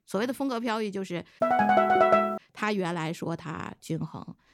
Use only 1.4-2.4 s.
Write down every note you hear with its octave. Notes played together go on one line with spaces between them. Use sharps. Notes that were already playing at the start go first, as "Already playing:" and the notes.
B3 E5
F#5
G#3 G#5
F#5
F#4 E5
F#5
F#4
E5
G#3 E5